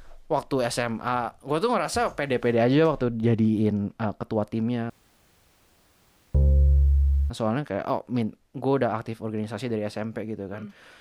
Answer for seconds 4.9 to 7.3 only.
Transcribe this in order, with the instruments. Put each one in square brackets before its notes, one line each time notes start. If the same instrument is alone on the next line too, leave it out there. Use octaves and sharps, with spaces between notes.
[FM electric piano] C#2